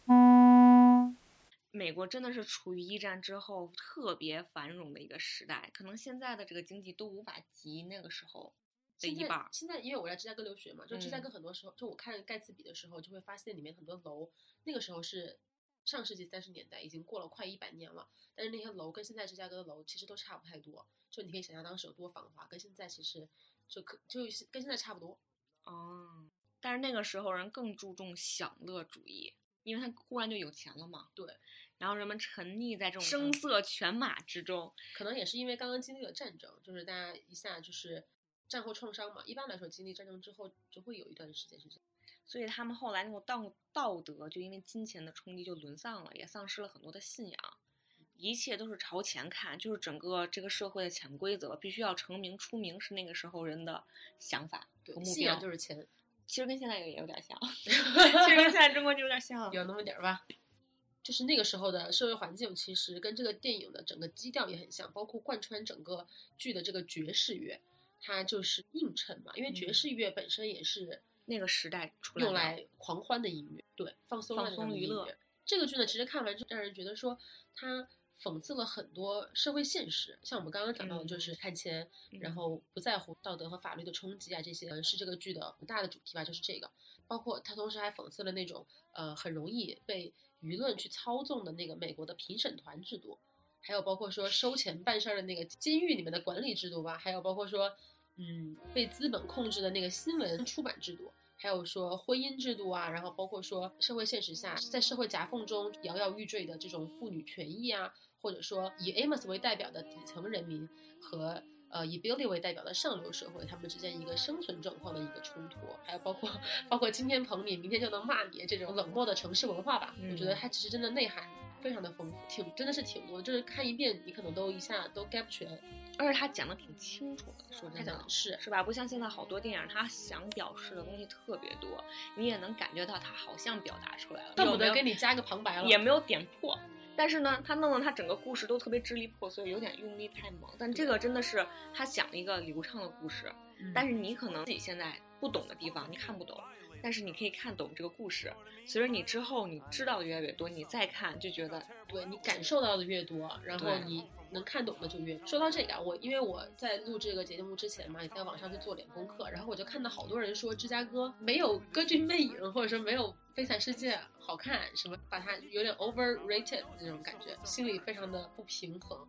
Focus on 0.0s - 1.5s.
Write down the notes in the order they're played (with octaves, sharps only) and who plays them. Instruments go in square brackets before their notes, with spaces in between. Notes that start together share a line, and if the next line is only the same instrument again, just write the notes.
[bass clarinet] B3